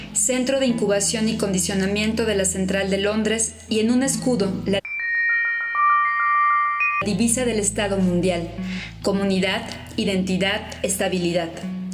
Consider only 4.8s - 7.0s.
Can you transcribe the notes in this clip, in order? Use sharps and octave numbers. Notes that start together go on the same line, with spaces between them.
D7
A#6
A#6
F6
F6
F6
D6
F6
C7
F6
F6
F6
F6
D#7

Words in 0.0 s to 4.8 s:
centro de incubación y condicionamiento de la Central de Londres y en un escudo la